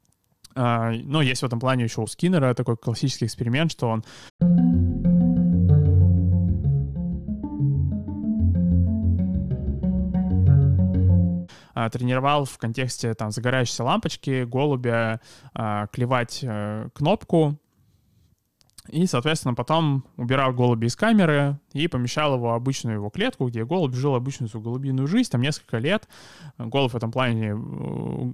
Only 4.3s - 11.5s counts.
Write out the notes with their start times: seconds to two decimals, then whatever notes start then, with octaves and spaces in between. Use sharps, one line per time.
4.41 F3
4.58 B3
4.73 F2
4.90 F1
5.05 F3
5.20 B3
5.36 F3
5.52 F#2
5.69 D3
5.85 F#2
6.01 F3
6.17 F#2
6.32 F3
6.48 C#2
6.64 C#3
6.80 C#2
6.96 F3
7.12 C#2
7.28 G#3
7.43 D4
7.59 C#3
7.75 F2
7.92 G#3
8.08 D4
8.23 A3
8.39 F2
8.55 F3
8.71 F2
8.87 A3
9.03 F2
9.19 F#3
9.34 C#2
9.51 B2
9.67 C#2
9.83 F#3
9.98 C#2
10.14 F#3
10.30 F#2
10.46 C#3
10.62 F#2
10.79 F#3
10.94 F#2
11.09 F3